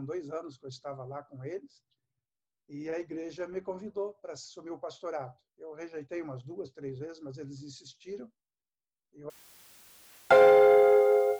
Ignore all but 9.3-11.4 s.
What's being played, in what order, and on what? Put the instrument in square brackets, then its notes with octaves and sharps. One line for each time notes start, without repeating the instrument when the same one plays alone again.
[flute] G#4 [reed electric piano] C5 G5 [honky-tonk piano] F5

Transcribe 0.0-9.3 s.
dois anos que eu estava lá com eles. E a igreja me convidou para assumir o pastorado. Eu rejeitei umas duas, três vezes, mas eles insistiram. Eu